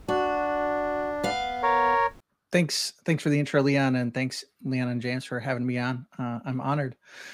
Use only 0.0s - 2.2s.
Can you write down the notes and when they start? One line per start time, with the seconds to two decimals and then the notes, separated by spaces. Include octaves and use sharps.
0.08 D4 F#4
1.23 B3 F5
1.63 A#4 C#5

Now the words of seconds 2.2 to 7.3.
Thanks. Thanks for the intro, Leon, and thanks, Leon and James, for having me on. Uh, I'm honored.